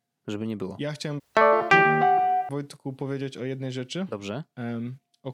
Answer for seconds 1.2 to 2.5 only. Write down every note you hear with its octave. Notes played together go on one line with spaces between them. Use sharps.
A3 D5 E5
F4
D2 E3 F#3 G4
D#2
F#5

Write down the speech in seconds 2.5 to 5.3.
Wojtku, powiedzieć o jednej rzeczy, Dobrze? em, o